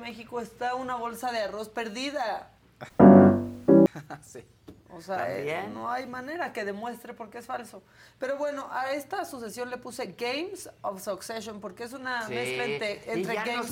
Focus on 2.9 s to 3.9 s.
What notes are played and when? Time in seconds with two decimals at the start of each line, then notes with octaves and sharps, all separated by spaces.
2.99 G1 G2 F#3 C#4
3.68 E3 G3 C#4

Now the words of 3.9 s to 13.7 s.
sí. O sea, También. eh, no hay manera que demuestre porque es falso. Pero bueno, a esta sucesión le puse Games of Succession porque es una Sí. mezcla entre, y entre ya Games